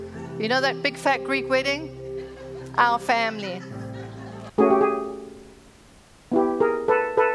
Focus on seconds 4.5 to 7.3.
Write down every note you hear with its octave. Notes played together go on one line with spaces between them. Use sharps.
A3 C#4 F#4 G#4
G4
G#4
B3 E4 G4
G#4 A#4
A4 B4
A4 B4